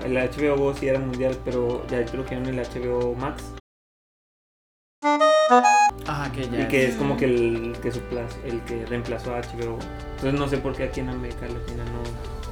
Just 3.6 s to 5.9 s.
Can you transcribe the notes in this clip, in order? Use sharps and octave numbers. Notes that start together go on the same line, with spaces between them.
D4
D#5
B3
G#5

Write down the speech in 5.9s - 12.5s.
Ajá, que ya. Y que es- como que el que, suplas- el que reemplazó a HBO. Entonces no sé por qué aquí en América Latina no.